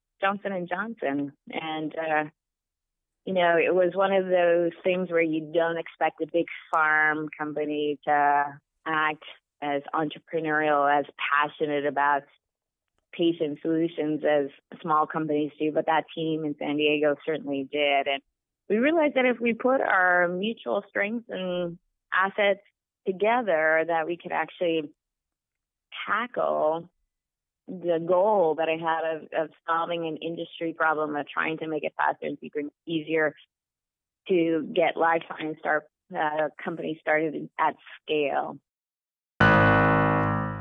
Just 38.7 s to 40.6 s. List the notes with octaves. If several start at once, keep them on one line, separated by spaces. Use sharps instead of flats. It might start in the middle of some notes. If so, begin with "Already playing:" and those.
G#1 F#6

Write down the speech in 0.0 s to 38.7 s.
Johnson and Johnson. And uh, you know, it was one of those things where you don't expect a big pharma company to act as entrepreneurial, as passionate about patient solutions as small companies do, but that team in San Diego certainly did. And we realized that if we put our mutual strengths and assets together, that we could actually tackle the goal that I had of, of solving an industry problem of trying to make it faster and cheaper and easier to get life science start uh, companies started at scale.